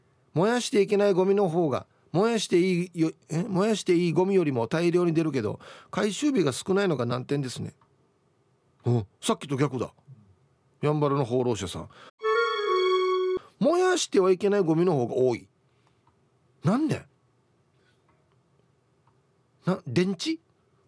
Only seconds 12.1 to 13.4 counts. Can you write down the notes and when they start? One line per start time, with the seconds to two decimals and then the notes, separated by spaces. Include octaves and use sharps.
12.24 A4 C#6
12.35 A#4
12.46 A4
12.57 G#4
12.68 F#4 C#6